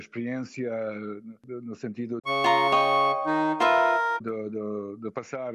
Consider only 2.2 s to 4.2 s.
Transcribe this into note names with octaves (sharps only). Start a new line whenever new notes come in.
C#3 C#6
F4 A#5
C#5 D#5 G5
D#3 D#4
F4 A#4 B4 E5